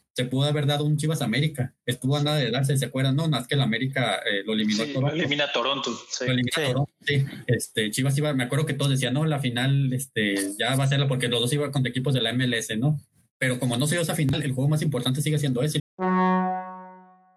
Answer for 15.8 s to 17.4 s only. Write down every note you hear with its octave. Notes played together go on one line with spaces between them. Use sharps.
F#3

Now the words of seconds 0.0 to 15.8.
se pudo haber dado un Chivas América. Estuvo a nada de darse, ¿se acuerdan? No, más que el América eh, lo eliminó sí, Toronto. Lo elimina Toronto. Sí. Lo elimina sí. Toronto, sí. Este, Chivas iba, me acuerdo que todos decían, no, la final este, ya va a ser porque los dos iban contra equipos de la MLS, ¿no? Pero como no se dio esa final, el juego más importante sigue siendo ese y